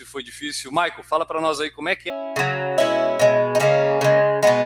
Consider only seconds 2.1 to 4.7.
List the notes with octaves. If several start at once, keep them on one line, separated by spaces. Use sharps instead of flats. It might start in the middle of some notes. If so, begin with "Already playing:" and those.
Already playing: C#4 E4
C#3 F#3
B2 G#3 C#4 E4
B2 G#3
D#4
C#3 G#3 A#3 C#4
C#3 G#3
B2 G#3 B3